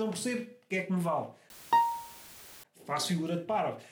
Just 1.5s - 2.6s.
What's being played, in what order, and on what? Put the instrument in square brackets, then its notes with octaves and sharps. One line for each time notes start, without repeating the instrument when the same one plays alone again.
[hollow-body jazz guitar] A#5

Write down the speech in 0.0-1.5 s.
não percebo o que é que me vale.